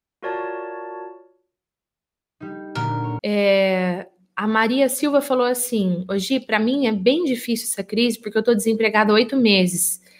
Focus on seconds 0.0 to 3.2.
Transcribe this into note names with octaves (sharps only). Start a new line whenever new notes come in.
F4 F#4 A#4 C#5 D5 A5
G3 D#4
A#2 D3 F#3 A#4
C#5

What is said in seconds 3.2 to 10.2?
É, a Maria Silva falou assim: hoje, para mim é bem difícil essa crise, porque eu estou desempregada há oito meses.